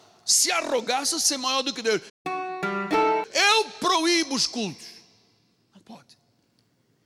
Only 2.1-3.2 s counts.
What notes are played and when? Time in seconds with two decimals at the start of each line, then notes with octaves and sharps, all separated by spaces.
2.26 F#4
2.63 G3
2.91 D#4 E4 G#4 A4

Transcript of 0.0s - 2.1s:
se arrogasse a ser maior do que Deus.